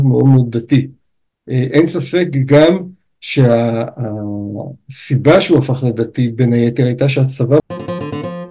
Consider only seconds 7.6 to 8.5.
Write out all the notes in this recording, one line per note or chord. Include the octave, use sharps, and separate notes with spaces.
F3
D3
F3
D3
D3
F3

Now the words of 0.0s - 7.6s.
מאוד מאוד דתי. אין ספק גם שהסיבה שהוא הפך לדתי בין היתר הייתה שהצבא